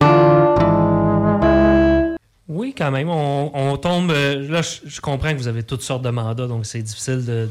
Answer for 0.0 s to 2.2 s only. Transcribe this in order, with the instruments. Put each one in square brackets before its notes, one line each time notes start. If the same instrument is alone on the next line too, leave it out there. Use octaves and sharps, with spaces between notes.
[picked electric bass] D3 E3 [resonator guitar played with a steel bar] D4 [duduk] F4
[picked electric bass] G#1 E3 [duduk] G#3
[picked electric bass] C#2 [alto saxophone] E4